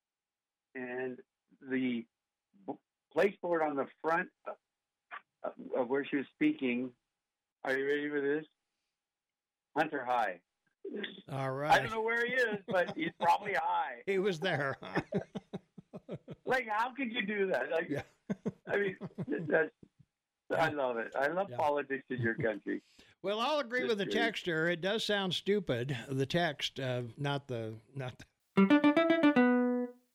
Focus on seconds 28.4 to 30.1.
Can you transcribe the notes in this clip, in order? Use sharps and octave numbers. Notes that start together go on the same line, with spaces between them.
G3
D4
D4
E4
E4
D4
B3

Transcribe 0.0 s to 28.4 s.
And the place board on the front of, of where she was speaking, are you ready for this? Hunter High. All right. I don't know where he is, but he's probably high. He was there. Like, how could you do that? Like, I mean, that's, I love it. I love politics in your country. Well, I'll agree with the great. texter. It does sound stupid. The text, uh, not the not